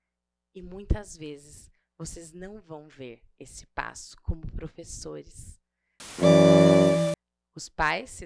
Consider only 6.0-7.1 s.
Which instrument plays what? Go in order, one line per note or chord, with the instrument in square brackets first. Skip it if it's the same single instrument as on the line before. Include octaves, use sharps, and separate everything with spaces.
[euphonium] F#2 [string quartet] E3 D5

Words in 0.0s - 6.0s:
E muitas vezes vocês não vão ver esse passo como professores.